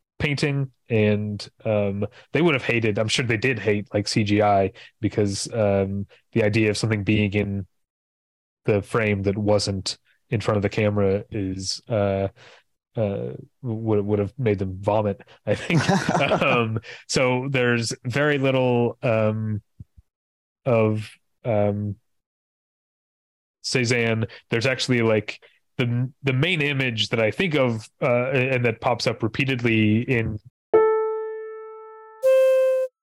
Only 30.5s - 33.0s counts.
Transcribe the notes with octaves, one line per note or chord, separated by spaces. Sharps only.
A4
C5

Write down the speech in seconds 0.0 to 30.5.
painting. And um, they would have hated. I'm sure they did hate like CGI because um, the idea of something being in the frame that wasn't in front of the camera is uh, uh, would would have made them vomit. I think. um, so there's very little um, of um, Cezanne. There's actually like the the main image that I think of uh, and that pops up repeatedly in